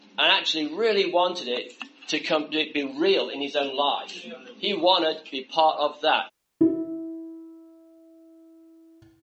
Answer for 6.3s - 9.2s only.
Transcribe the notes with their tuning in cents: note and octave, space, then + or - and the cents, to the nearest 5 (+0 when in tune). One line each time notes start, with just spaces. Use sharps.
E4 -15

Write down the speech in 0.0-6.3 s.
and actually really wanted it to come to be real in his own life. He wanted to be part of that.